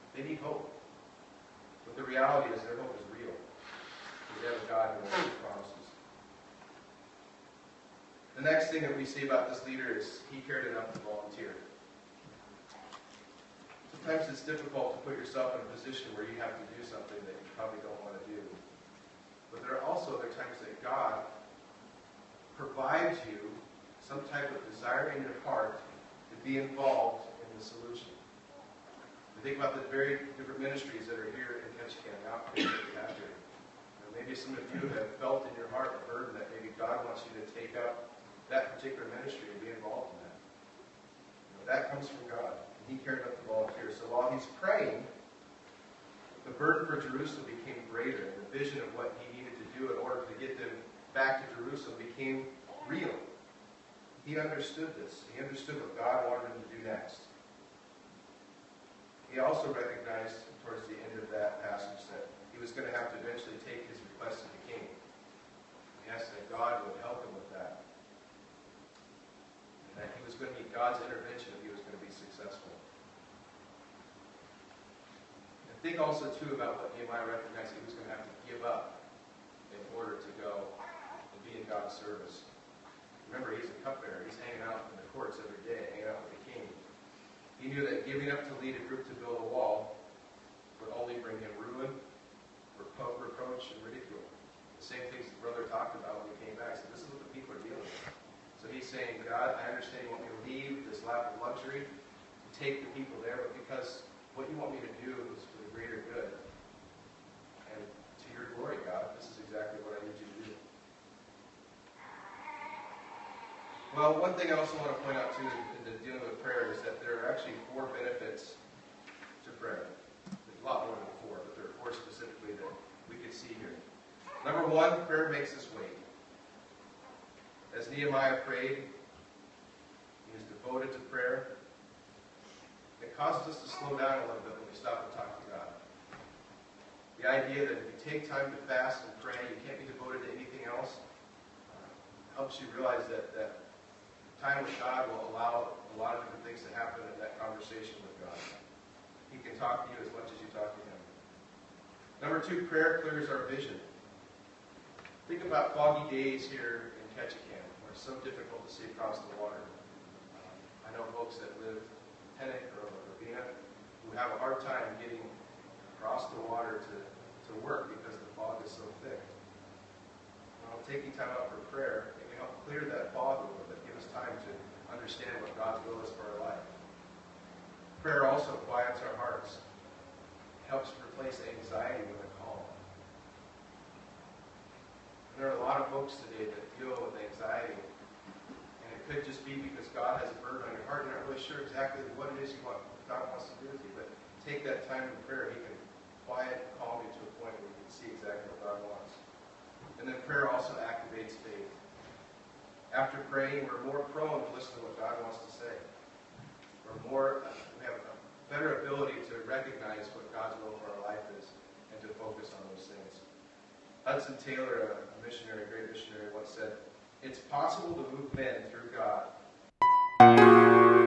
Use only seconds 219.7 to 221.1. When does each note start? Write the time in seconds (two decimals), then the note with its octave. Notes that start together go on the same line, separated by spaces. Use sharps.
219.82 B5
220.20 A#2 F#5
220.37 F4 F#4 G#4